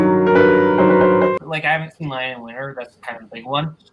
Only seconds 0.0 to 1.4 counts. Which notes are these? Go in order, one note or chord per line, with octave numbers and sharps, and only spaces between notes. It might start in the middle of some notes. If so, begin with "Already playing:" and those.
Already playing: G2 D#3 F#3 A#4
A#4
G2 B4
D#3 F#3 C5
B4
C5
C5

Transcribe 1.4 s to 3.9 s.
Like I haven't seen Lion and Winter. That's kind of a big one.